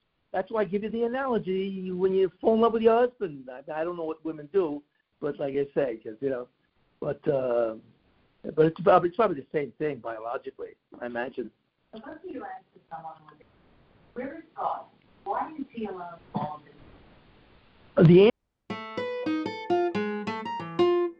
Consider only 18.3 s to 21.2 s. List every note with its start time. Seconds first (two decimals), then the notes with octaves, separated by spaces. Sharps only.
18.70 A3
18.97 B4
19.26 D#4
19.46 A4
19.70 F4
19.95 G#3
20.27 A3
20.45 A#5
20.59 E3
20.79 F4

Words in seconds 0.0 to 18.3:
That's why I give you the analogy when you fall in love with your husband. I, I don't know what women do, but like I say, because you know, but uh, but it's probably it's probably the same thing biologically. I imagine. Suppose you ask someone, where is God? Why is he allowed all this? The